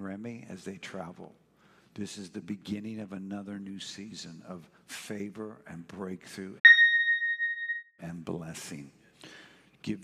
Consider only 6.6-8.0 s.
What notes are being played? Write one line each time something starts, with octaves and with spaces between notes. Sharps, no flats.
A#6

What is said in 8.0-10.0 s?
and blessing. Give